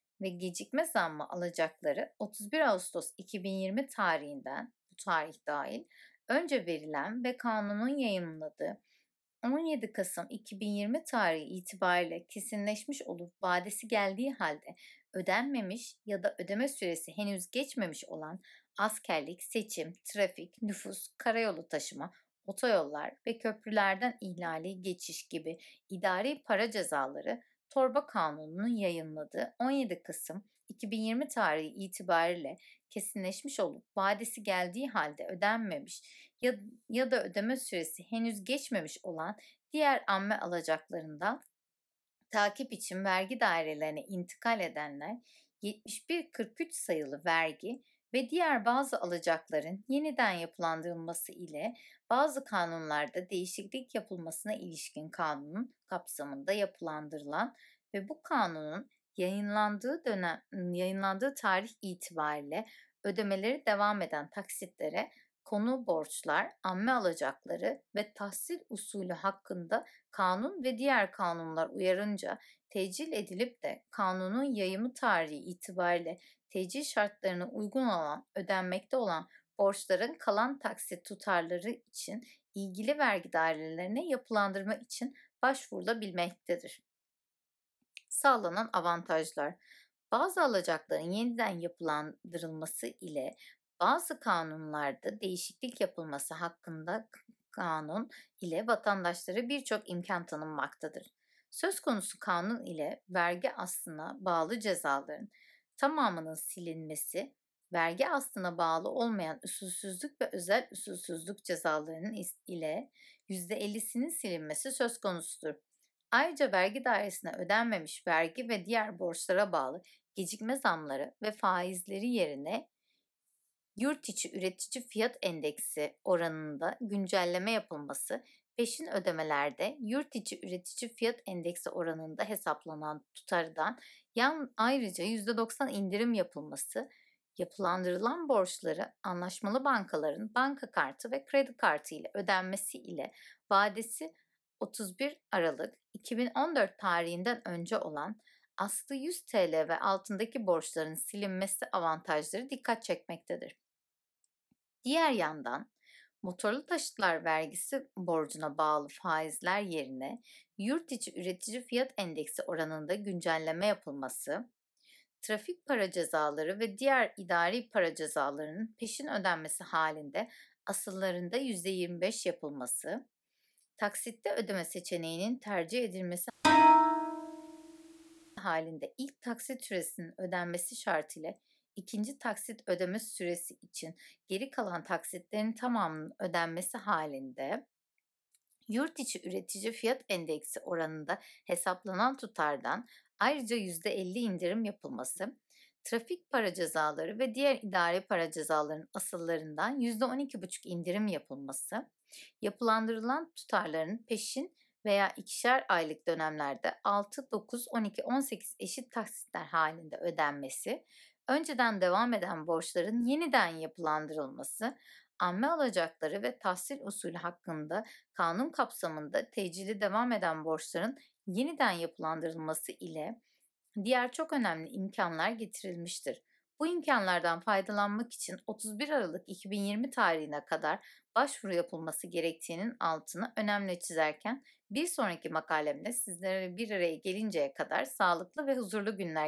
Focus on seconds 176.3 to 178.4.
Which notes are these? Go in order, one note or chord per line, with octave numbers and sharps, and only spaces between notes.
D#4 E4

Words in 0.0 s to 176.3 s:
ve gecikme zammı alacakları 31 Ağustos 2020 tarihinden bu tarih dahil önce verilen ve kanunun yayınladığı 17 Kasım 2020 tarihi itibariyle kesinleşmiş olup vadesi geldiği halde ödenmemiş ya da ödeme süresi henüz geçmemiş olan askerlik, seçim, trafik, nüfus, karayolu taşıma, otoyollar ve köprülerden ihlali geçiş gibi idari para cezaları Torba Kanunu'nun yayınladığı 17 Kasım 2020 tarihi itibariyle kesinleşmiş olup vadesi geldiği halde ödenmemiş ya, ya da ödeme süresi henüz geçmemiş olan diğer amme alacaklarından takip için vergi dairelerine intikal edenler 7143 sayılı vergi ve diğer bazı alacakların yeniden yapılandırılması ile bazı kanunlarda değişiklik yapılmasına ilişkin kanunun kapsamında yapılandırılan ve bu kanunun yayınlandığı dönem yayınlandığı tarih itibariyle ödemeleri devam eden taksitlere konu borçlar, amme alacakları ve tahsil usulü hakkında kanun ve diğer kanunlar uyarınca tecil edilip de kanunun yayımı tarihi itibariyle tecil şartlarına uygun olan ödenmekte olan borçların kalan taksit tutarları için ilgili vergi dairelerine yapılandırma için başvurulabilmektedir. Sağlanan avantajlar bazı alacakların yeniden yapılandırılması ile bazı kanunlarda değişiklik yapılması hakkında kanun ile vatandaşlara birçok imkan tanınmaktadır. Söz konusu kanun ile vergi aslına bağlı cezaların tamamının silinmesi, vergi aslına bağlı olmayan usulsüzlük ve özel usulsüzlük cezalarının ile %50'sinin silinmesi söz konusudur. Ayrıca vergi dairesine ödenmemiş vergi ve diğer borçlara bağlı gecikme zamları ve faizleri yerine yurt içi üretici fiyat endeksi oranında güncelleme yapılması, peşin ödemelerde yurt içi üretici fiyat endeksi oranında hesaplanan tutardan yan ayrıca %90 indirim yapılması, yapılandırılan borçları anlaşmalı bankaların banka kartı ve kredi kartı ile ödenmesi ile vadesi 31 Aralık 2014 tarihinden önce olan aslı 100 TL ve altındaki borçların silinmesi avantajları dikkat çekmektedir. Diğer yandan motorlu taşıtlar vergisi borcuna bağlı faizler yerine yurt içi üretici fiyat endeksi oranında güncelleme yapılması, trafik para cezaları ve diğer idari para cezalarının peşin ödenmesi halinde asıllarında %25 yapılması, taksitte ödeme seçeneğinin tercih edilmesi